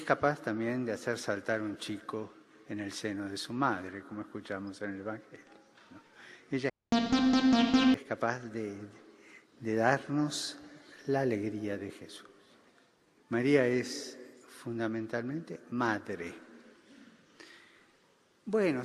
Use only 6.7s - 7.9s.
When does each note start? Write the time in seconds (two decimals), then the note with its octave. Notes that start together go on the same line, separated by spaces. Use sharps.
6.92 A#3
7.12 C4
7.33 C4
7.53 A#3
7.74 C4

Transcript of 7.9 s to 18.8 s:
es capaz de, darnos la alegría de Jesús. María es fundamentalmente madre. Bueno,